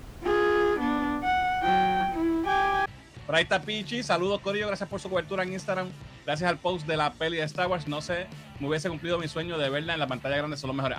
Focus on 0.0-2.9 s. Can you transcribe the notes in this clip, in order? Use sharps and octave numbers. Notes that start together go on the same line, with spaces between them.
F4 G#4
B3 D4
F#5
F#3 G5
E4
G4 G#5